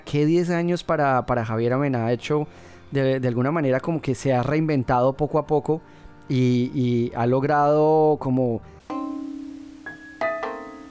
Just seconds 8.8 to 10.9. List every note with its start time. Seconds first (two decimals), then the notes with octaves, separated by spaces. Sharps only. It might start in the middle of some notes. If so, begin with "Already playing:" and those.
8.90 C4 C#4 D#4
9.86 G#6
10.21 G#4 E5 D#6 A6 B6
10.43 A3 A#3 C4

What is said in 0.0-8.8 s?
¿Qué 10 años para, para Javiera Mena? Ha hecho de, de alguna manera como que se ha reinventado poco a poco y, y ha logrado como